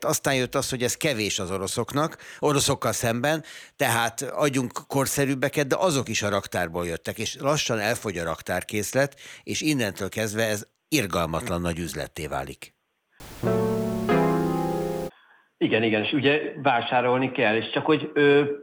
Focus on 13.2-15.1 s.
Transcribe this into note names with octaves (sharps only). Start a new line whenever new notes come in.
A#2 F#3 A3
E3 G3 C4 F4 G#4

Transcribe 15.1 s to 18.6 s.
Igen, igen, és ugye vásárolni kell, és csak hogy ö,